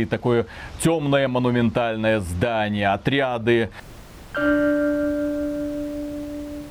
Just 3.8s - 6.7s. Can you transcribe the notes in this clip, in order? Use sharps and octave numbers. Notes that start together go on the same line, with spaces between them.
C2 D4 D5 F6 G6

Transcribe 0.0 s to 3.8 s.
такое темное монументальное здание, отряды